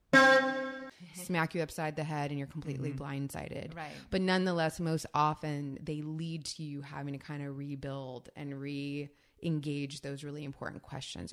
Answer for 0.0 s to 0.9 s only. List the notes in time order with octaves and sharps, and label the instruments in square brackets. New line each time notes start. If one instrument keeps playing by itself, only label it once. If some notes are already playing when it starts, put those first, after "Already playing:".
[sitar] C4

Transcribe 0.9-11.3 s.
smack you upside the head and you're completely blindsided. Right. But nonetheless, most often they lead to you having to kind of rebuild and re engage those really important questions.